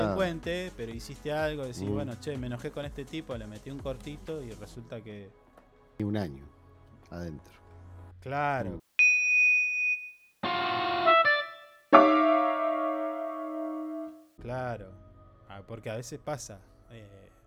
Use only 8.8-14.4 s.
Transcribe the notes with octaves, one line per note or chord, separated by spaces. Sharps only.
D#7
F4 F#4
E5
D5 A6
D#4 C#5 E5 F5 D6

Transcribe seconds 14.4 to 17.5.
claro. Ah, porque a veces pasa. eh,